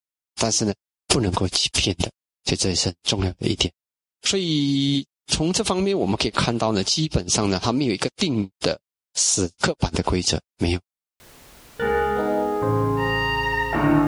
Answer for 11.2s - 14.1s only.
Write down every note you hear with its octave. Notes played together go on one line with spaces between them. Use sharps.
C#2 G#3 G#4 A#4 F#6 A6
B3 D#4
A1 C#3 C5
A#5
D#2 A2 D3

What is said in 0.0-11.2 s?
但是呢，不能够欺骗的，所以这也是很重要的一点。所以从这方面我们可以看到呢，基本上呢，他没有一个定的死刻板的规则，没有。